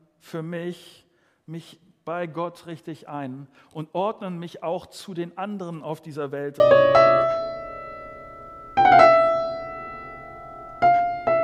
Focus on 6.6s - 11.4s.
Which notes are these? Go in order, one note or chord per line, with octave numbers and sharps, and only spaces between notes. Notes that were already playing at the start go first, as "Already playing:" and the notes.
Already playing: D5 D#5
C#5
E5
G5
F#5
F5
E5
F5
E5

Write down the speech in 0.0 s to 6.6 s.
für mich, mich bei Gott richtig ein und ordnen mich auch zu den anderen auf dieser Welt